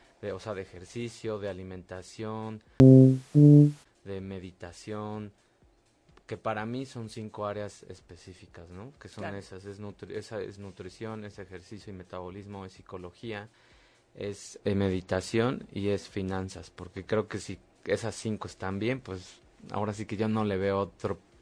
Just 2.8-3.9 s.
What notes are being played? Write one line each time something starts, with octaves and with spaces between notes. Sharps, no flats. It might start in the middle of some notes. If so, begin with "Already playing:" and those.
Already playing: C3
D3